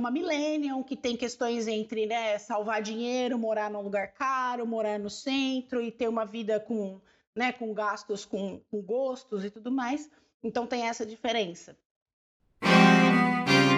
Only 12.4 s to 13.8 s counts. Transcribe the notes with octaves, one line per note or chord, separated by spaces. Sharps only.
F3 G3 G#3 C4 F#4 G4
B3
C#3 G3 C4 F4 G4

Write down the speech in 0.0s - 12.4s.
uma millennial que tem questões entre né, salvar dinheiro, morar num lugar caro, morar no centro e ter uma vida com, né, com gastos, com, com gostos e tudo mais. Então tem essa diferença.